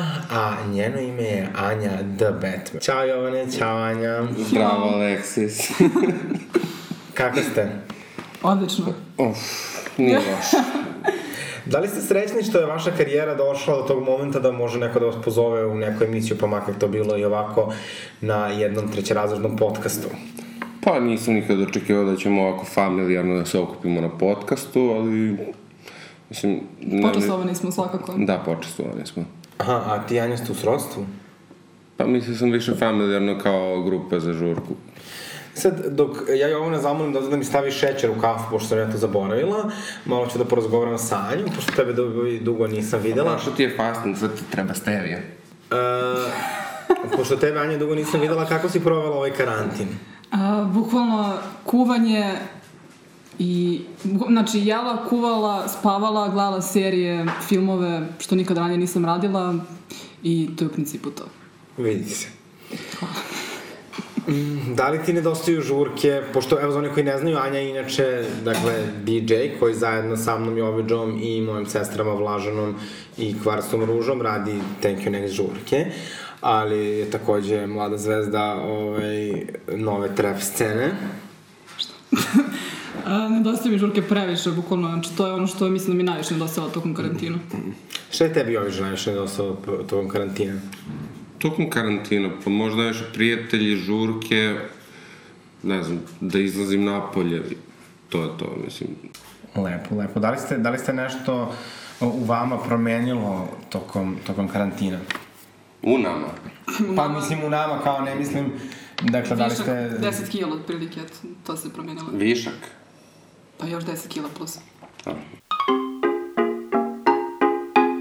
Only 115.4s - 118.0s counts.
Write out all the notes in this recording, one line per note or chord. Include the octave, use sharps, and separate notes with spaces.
D#6
C#6
C4 G4 C6
C#4 F4 G#4
A#3 F4 G#4
A#3 C#4 G4
C#4 F4 G#4 A#5
C#4 F4 G#4
C4 F4 G#4 G#5